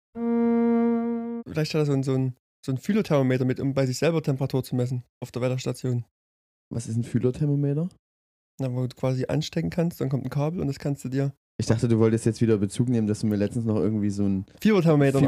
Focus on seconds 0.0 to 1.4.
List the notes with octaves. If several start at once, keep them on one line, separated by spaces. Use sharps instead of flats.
A#3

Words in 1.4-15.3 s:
vielleicht hat er so ein, so ein, so ein Phylothermometer mit, um bei sich selber Temperatur zu messen. Auf der Wetterstation. Was ist ein Fühlerthermometer? Na, wo du quasi anstecken kannst, dann kommt ein Kabel und das kannst du dir. Ich dachte, du wolltest jetzt wieder Bezug nehmen, dass du mir letztens noch irgendwie so ein, Fieberthermometer